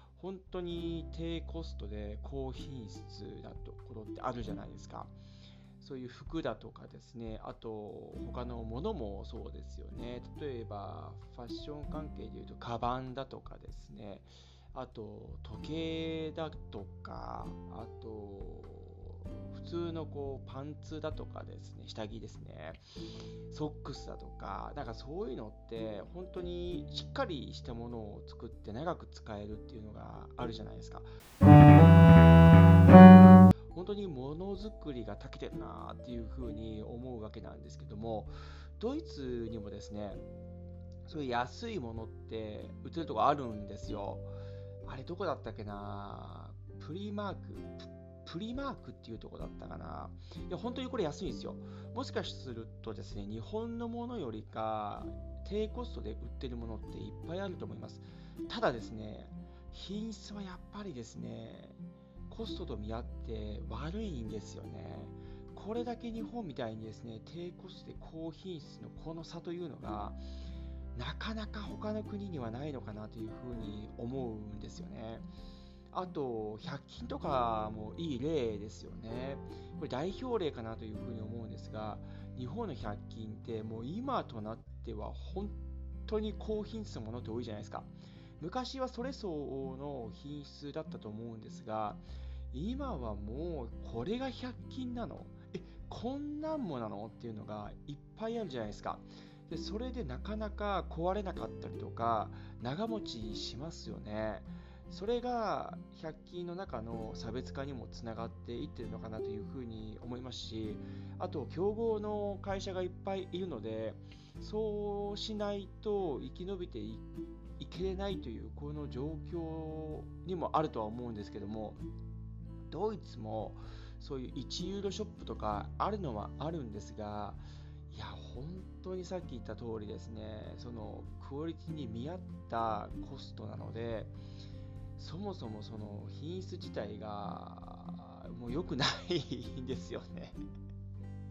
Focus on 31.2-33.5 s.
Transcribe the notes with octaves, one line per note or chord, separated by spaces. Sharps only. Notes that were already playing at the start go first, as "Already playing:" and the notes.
G2 D3
F#2
E2
F#2
E3
F#2
E2
F#2
G2 F#3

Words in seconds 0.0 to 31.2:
本当に低コストで高品質なところってあるじゃないですか。そういう服だとかですね、あと他のものもそうですよね。例えばファッション関係でいうと、カバンだとかですね、あと時計だとか、あと通のこうパンツだとかですね、下着ですね、ソックスだとか、なんかそういうのって本当にしっかりしたものを作って長く使えるっていうのがあるじゃないですか。